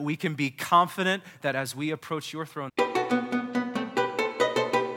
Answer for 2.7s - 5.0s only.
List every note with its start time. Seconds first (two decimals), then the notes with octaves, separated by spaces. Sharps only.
2.79 G4 B4
2.95 F#4 A4
3.11 B3
3.32 B3
3.55 B3
3.75 A3 C4
3.97 G4 B4
4.19 A4 C5
4.40 B4 D#5
4.56 A4 C5
4.73 G4 B4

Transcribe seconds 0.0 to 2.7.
we can be confident that as we approach your throne